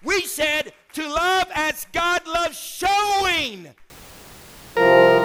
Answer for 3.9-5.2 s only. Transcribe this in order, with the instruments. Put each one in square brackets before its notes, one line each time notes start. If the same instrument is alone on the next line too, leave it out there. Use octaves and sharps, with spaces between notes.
[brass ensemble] C2 C3 F3 [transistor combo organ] A#4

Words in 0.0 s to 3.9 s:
We said to love as God loves, showing